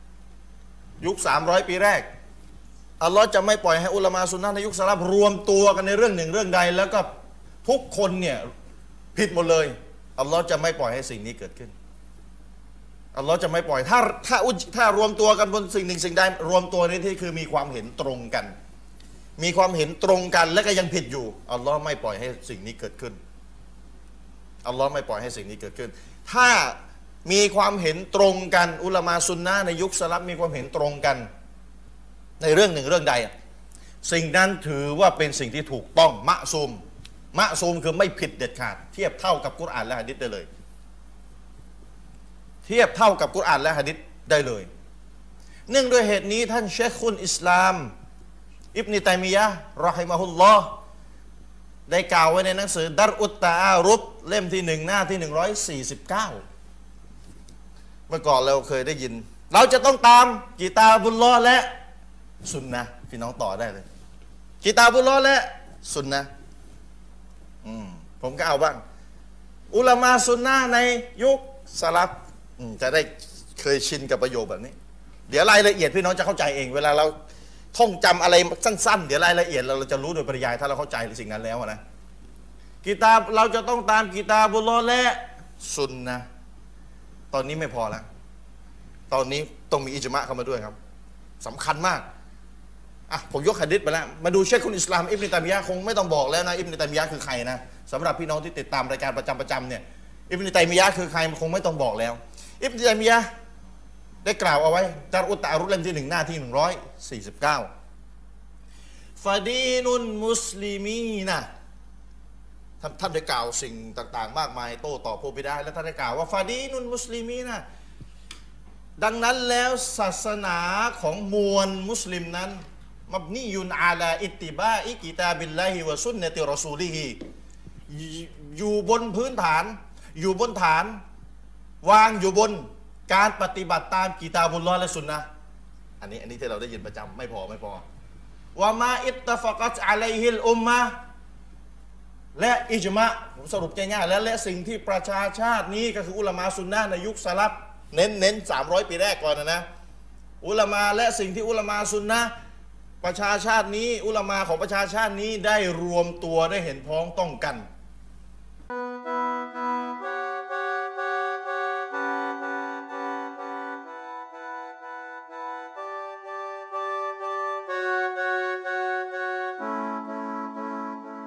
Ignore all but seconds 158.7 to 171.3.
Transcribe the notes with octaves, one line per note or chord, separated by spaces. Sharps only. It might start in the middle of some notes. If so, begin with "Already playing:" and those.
Already playing: B3 B4
B3 E4 B4 E5
B3 E4 B4 E5
G4 C#5 F#5
G4 C#5 F#5
G4 C#5 F#5
G4 C#5 F#5
C#4 G4 B4 F#5 A5
C#4 G4 B4 F#5 A5
C#4 G4 B4 F#5 A5
C#4 G4 B4 F#5 A5
E4 B4 F#5 A5
E4 B4 F#5 A5
E4 B4 F#5 A5
E4 B4 F#5 A5
G4 D5 A5
G4 D5 A5
G4 D5 A5
G4 D5 A5
F#4 C#5 F#5
F#4 C#5 F#5
F#4 C#5 F#5
F#4 C#5 F#5
A3 C#4 E4
A3 C#4 E4
A3 C#4 E4
A3 C#4 E4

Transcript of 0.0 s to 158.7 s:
ยุค 300 ปีแรก อัลลอฮ์จะไม่ปล่อยให้อุลามาสุนนะในยุคสลัฟรวมตัวกันในเรื่องหนึ่งเรื่องใด แล้วก็ทุกคนเนี่ยผิดหมดเลยอัลลอฮ์จะไม่ปล่อยให้สิ่งนี้เกิดขึ้นอัลลอฮ์จะไม่ปล่อยถ้าถ้าถ้ารวมตัวกันบนสิ่งหนึ่งสิ่งใดรวมตัวในที่คือมีความเห็นตรงกันมีความเห็นตรงกันและก็ยังผิดอยู่อัลลอฮ์ไม่ปล่อยให้สิ่งนี้เกิดขึ้นอัลลอฮ์ไม่ปล่อยให้สิ่งนี้เกิดขึ้นถ้ามีความเห็นตรงกัน อุลามาซุนนะในยุคสลับมีความเห็นตรงกันในเรื่องหนึ่งเรื่องใดสิ่งนั้นถือว่าเป็นสิ่งที่ถูกต้องมะซูมมะซูมคือไม่ผิดเด็ดขาด เทียบเท่ากับกุรอานและฮะดิษได้เลยทียบเท่ากับกุรอานและฮะดิษได้เลยเนื่องด้วยเหตุนี้ท่านเชคคุนอิสลามอิบนิตัยมียะรอฮิมะฮุลลอฮ์ได้กล่าวไว้ในหนังสือดัรอุตตาอรุบเล่มที่หนึ่งหน้าที่หนึ่งร้อยสี่สิบเก้าเมื่อก่อนเราเคยได้ยินเราจะต้องตามกีตาบุลลอและสุนนะพี่น้องต่อได้เลยกีตาบุลลอและสุนนะอืมผมก็เอาบ้างอุลามาสุนนะในยุคสลับอืมจะได้เคยชินกับประโยคแบบนี้เดี๋ยวรายละเอียดพี่น้องจะเข้าใจเอง เวลาเราท่องจำอะไรสั้น ๆ เดี๋ยวรายละเอียดเราจะรู้โดยปริยายถ้าเราเข้าใจสิ่งนั้นแล้วนะกีตาบเราจะต้องตามกีตาบุลลอฮ์และสุนนะตอนนี้ไม่พอแล้วตอนนี้ต้องมีอิจมะเข้ามาด้วยครับสำคัญมากอะผมยกหะดิษไปแล้ว มาดูเชคคุณอิสลามอิบนตัมียะคงไม่ต้องบอกแล้วนะอิบนตัมียะคือใครนะสำหรับพี่น้องที่ติดตามรายการประจำประจำเนี่ยอิบนุตัมียะคือใครคงไม่ต้องบอกแล้วอิบนุตัยมียะได้กล่าวเอาไว้ درء التعارض เล่มที่หนึ่งหน้าที่หนึ่งร้อย สี่สิบเก้า فدين المسلمين ท่านท่านได้กล่าวสิ่งต่าง ๆ มากมายโต้ตอบผู้ไปได้ แล้วท่านได้กล่าวว่าفدين المسلمين ดังนั้นแล้วศาสนาของมวลมุสลิมนั้น مبني على اتباع كتاب الله وسنة رسوله อยู่บนพื้นฐานอยู่บนฐานวางอยู่บนการปฏิบัติตามกีตาบุลลอและสุนนะอันนี้อันนี้ที่เราได้ยินประจำไม่พอไม่พอว่ามาอิตตฟกัตอะลัยฮิลอุมมะและอิจมะผมสรุปง่ายๆแล้วและสิ่งที่ประชาชาตินี้ก็คืออุลามาซุนนะในยุคสลับเน้นเน้นสามร้อยปีแรกก่อนนะนะอุลามาและสิ่งที่อุลามาซุนนะประชาชาตินี้ อุลามาของประชาชาตินี้ได้รวมตัวได้เห็นพ้องต้องกัน